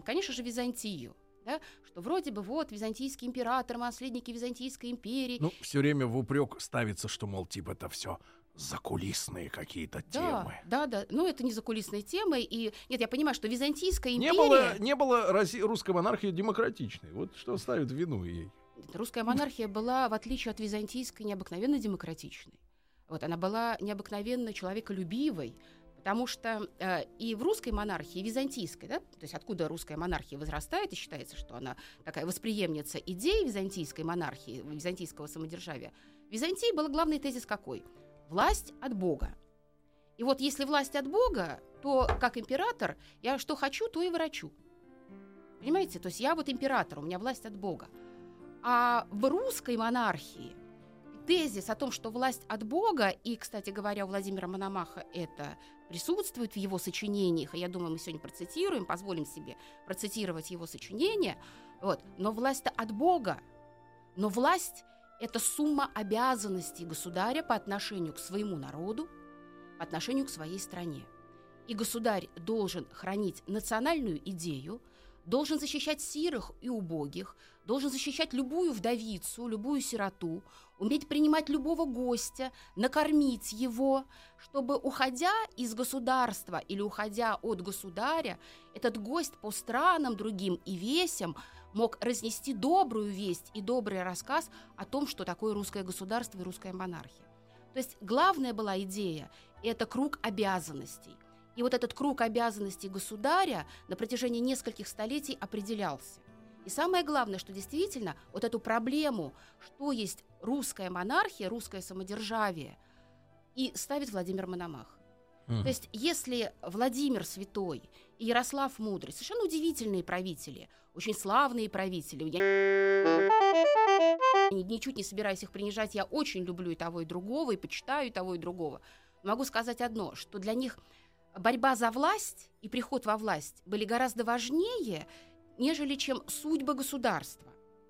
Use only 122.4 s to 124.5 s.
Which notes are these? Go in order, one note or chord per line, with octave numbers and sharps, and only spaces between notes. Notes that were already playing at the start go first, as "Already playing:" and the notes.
Already playing: G3
E3
G3
A4
G4
E4
D5
A4
G4
E4
C5
G4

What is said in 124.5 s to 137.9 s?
ни- ничуть не собираюсь их принижать, я очень люблю и того, и другого, и почитаю и того, и другого. Могу сказать одно, что для них борьба за власть и приход во власть были гораздо важнее, нежели чем судьба государства.